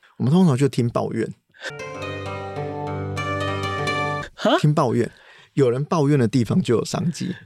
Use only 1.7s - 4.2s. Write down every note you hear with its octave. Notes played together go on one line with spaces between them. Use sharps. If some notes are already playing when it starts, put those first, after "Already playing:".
Already playing: D3 A#4
C5
G2
D#5
G3
D3
G2
G2 D5
D#5
G3
D5
D3
D5